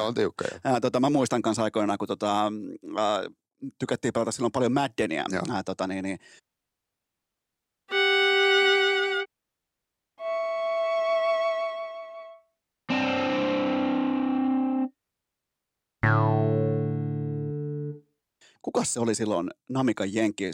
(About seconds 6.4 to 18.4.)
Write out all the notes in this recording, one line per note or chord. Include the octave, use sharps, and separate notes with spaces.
G4 F#5
E5 C#6
C4 D4
A2 D3 A3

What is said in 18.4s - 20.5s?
kukas se oli silloin Namikan jenki?